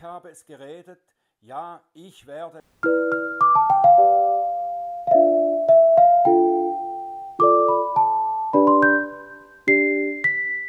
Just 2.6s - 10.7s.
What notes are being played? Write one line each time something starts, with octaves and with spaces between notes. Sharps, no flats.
E4 B4 D5 F6
F6
D6
A5
G5
F5
G4 B4 D5
F5
D4 F4 B4 D5 E5
E5
F5
D4 F4 A4 G5
F4 A4 D5 D6
B5
A5
D4 G4 B4 D5 B5
C6
G6
D4 G4 D5 C7
B6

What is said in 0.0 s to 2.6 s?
habe es geredet, ja, ich werde